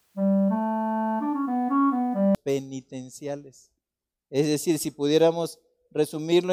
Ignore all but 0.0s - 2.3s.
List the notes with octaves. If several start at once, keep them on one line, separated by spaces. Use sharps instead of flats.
G3
A3
D4
C#4
B3
C#4
B3
G3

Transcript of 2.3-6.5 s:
penitenciales. Es decir, si pudiéramos resumirlo